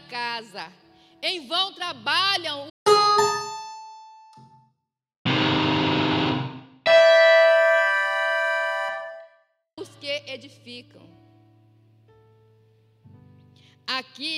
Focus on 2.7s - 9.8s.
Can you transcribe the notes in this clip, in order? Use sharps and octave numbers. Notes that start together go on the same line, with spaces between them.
G#4
A5
C3 D#3
D5 E5 G5 B5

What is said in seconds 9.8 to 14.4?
os que edificam. Aqui